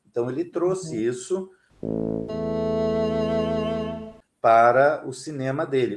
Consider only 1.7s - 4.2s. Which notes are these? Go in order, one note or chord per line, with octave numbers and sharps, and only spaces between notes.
A1
E2 A3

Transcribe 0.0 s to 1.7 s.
Então ele trouxe uhum. isso